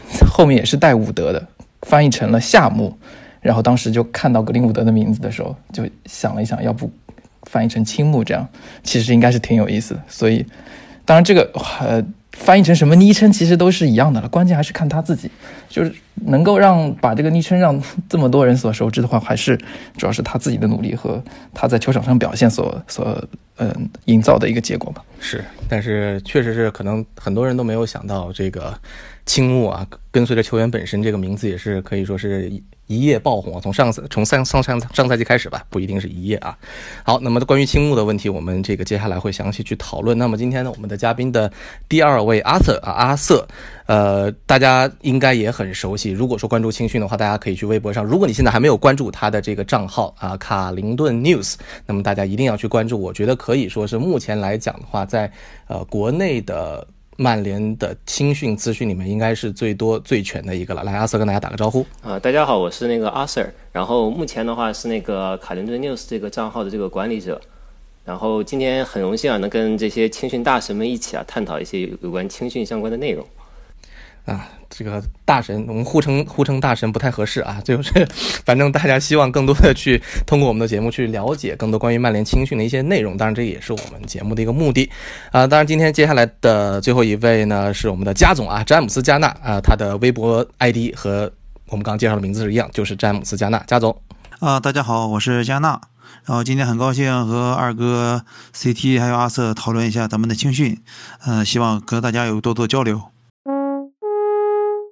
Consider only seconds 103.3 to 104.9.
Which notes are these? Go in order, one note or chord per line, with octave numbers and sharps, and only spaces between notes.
C#4
G#4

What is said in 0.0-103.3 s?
后面也是带伍德的，翻译成了夏目，然后当时就看到格林伍德的名字的时候，就想了一想，要不翻译成青木这样，其实应该是挺有意思的。所以，当然这个呃翻译成什么昵称其实都是一样的了，关键还是看他自己，就是能够让把这个昵称让这么多人所熟知的话，还是主要是他自己的努力和他在球场上表现所所嗯、营造的一个结果吧。是，但是确实是可能很多人都没有想到，这个青木啊，跟随着球员本身这个名字也是可以说是一一夜爆红啊。从上次从上上上上赛季开始吧，不一定是一夜啊。好，那么关于青木的问题，我们这个接下来会详细去讨论。那么今天呢，我们的嘉宾的第二位阿瑟啊，阿瑟，呃，大家应该也很熟悉。如果说关注青训的话，大家可以去微博上。如果你现在还没有关注他的这个账号啊，卡林顿 News，那么大家一定要去关注。我觉得可以说是目前来讲的话，在呃国内的曼联的青训资讯里面，应该是最多最全的一个了。来，阿瑟跟大家打个招呼。啊、大家好，我是那个阿瑟然后目前的话是那个卡林顿 News 这个账号的这个管理者，然后今天很荣幸啊，能跟这些青训大神们一起啊，探讨一些有关青训相关的内容。啊，这个大神，我们互称互称大神不太合适啊，就是反正大家希望更多的去通过我们的节目去了解更多关于曼联青训的一些内容，当然这也是我们节目的一个目的啊。当然今天接下来的最后一位呢是我们的加总啊，詹姆斯加纳啊，他的微博 ID 和 我们刚刚介绍的名字是一样，就是詹姆斯加纳，加总。啊、大家好，我是加纳。然后今天很高兴和二哥 CT 还有阿瑟讨论一下咱们的青训，嗯、希望和大家有多多交流。